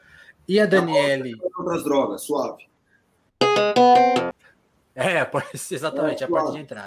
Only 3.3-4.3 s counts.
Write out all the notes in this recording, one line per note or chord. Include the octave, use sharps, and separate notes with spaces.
G#4
G#3
B3
C4
F2